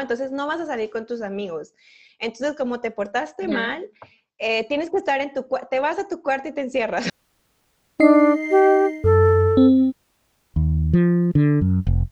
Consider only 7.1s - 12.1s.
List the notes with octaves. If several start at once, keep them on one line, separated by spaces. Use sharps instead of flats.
D4 D#4 D#5 C7
G4
F#2 A4
C4
D#2
F3
D3
F#2
F1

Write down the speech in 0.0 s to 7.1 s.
Entonces no vas a salir con tus amigos. Entonces, como te portaste mal, eh, tienes que estar en tu cuarto, te vas a tu cuarto y te encierras,